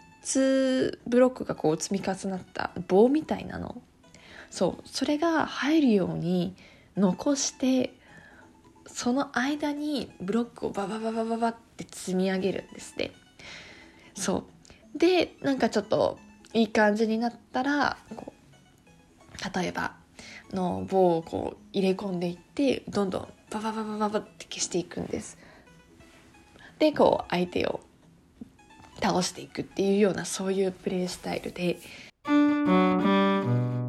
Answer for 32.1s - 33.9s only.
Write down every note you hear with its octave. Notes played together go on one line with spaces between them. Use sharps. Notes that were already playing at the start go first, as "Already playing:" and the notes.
D4
F#3
G3
B2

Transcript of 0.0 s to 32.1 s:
つブロックがこう積み重なった棒みたいなの。そう。それが入るように残してその間にブロックをババババババって積み上げるんですねそう。でなんかちょっといい感じになったらこう例えばの棒をこう入れ込んでいってどんどんババババババって消していくんです。でこう相手を倒していくっていうようなそういうプレイスタイルで